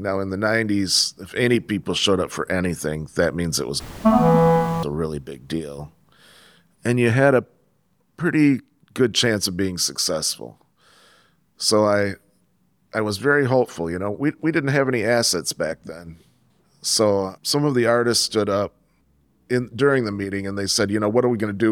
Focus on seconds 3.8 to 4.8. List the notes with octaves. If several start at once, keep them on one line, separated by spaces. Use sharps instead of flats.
A3
B3
E3